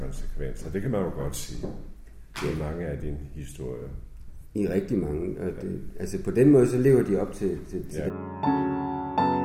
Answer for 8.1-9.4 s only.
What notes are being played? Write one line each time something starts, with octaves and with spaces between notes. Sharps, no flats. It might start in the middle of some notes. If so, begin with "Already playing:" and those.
Already playing: F#2 D3 G#3
D2 C#3 F#3 C#4 A5
F#2 C#3 F#3 B3 A5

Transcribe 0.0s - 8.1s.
konsekvenser. Det kan man jo godt sige. Det er mange af dine historier. I rigtig mange. Og det, altså på den måde, så lever de op til, til, til ja.